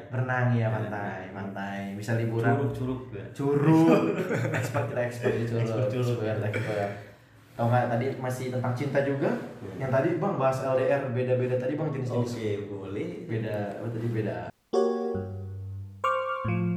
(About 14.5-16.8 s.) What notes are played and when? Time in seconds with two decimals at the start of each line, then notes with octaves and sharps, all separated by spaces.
14.73 A#3 F#4 G4 A#4 C#5
15.15 G2
16.04 C5 C#6 D6 F6
16.45 A2 F3